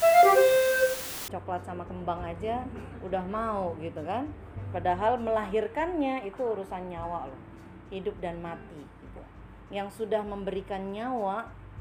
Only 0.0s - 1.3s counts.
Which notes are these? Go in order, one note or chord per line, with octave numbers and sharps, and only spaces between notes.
E5
F5
G4
C5